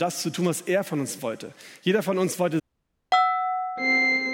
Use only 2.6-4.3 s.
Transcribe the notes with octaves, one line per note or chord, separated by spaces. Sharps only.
F#5 E6
C4 C7